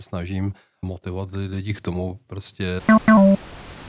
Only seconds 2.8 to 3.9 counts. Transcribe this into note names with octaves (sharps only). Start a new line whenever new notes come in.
A3
A3
G3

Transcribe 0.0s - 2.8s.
snažím motivovat lidi k tomu, prostě